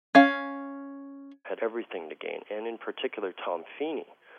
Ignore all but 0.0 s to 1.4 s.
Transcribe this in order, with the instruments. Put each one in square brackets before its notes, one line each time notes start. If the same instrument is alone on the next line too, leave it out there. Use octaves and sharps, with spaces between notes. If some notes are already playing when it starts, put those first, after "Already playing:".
[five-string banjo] C#4 F5